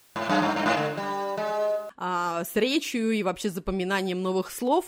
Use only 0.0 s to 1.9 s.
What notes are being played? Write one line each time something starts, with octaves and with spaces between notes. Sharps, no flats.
G#2
F#2
G2
G2
G#2
D3
G3
G#3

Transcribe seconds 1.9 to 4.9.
а, с речью и вообще запоминанием новых слов.